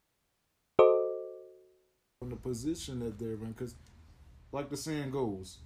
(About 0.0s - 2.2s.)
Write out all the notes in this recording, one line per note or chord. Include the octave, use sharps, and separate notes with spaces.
F#4 A4 C5 D#5 D6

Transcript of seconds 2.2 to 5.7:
in the position that they're in. Because, like the saying goes,